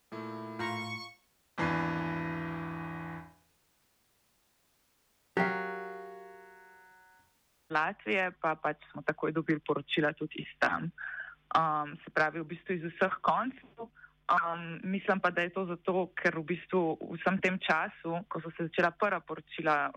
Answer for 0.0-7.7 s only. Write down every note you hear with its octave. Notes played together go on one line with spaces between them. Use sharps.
A#2 A3 E4
A2 F4 A#5 C#6
G#1 E2 E3 D4 C7
F#3 G4 A#4 F5